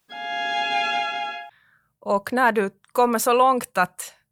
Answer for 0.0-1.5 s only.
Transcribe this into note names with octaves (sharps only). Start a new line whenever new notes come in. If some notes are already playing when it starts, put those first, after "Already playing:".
F5 G#5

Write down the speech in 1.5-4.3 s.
Och när du kommer så långt att,